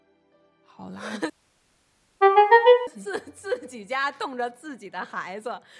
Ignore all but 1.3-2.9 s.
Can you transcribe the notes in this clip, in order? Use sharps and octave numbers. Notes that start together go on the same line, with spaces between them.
G4
G#4
A#4
B4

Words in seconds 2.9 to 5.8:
自自己家冻着自己的孩子，